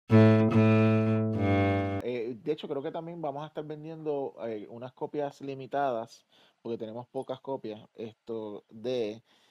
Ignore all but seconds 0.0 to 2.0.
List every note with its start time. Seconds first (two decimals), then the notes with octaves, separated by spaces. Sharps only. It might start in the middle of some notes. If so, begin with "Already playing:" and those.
0.10 A2
0.52 A2
1.36 G2